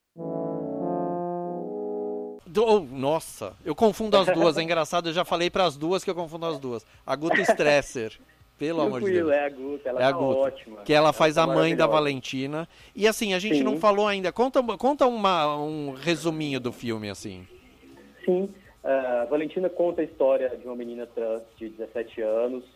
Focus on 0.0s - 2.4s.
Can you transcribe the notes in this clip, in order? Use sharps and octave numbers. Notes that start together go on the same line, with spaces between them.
F#2 D#3 E3 F#3 A3 C#4
F3
G3 B3 D#4 G#4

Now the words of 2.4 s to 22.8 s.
Do, oh, nossa, eu confundo as duas, é engraçado, eu já falei para as duas que eu confundo as duas. A Guta Stresser. Pelo amor de Deus. É a Guta, ela é a tá Guta, ótima. Que ela faz ela tá a mãe da Valentina. E assim, a gente Sim. não falou ainda. Conta, conta uma, um resuminho do filme, assim. Sim. Uh, a Valentina conta a história de uma menina trans de 17 anos.